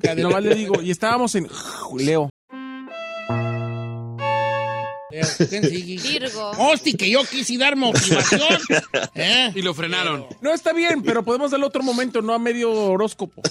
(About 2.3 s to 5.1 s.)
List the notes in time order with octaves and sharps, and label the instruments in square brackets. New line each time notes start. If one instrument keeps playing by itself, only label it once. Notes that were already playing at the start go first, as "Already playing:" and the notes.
[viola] C4
E5
[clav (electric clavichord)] A#2
[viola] C#5 A5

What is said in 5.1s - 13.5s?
Leo, ¿quién sigue? Virgo. Hosti, que yo quise dar motivación. ¿eh? Y lo frenaron. No, está bien, pero podemos darle otro momento, no a medio horóscopo.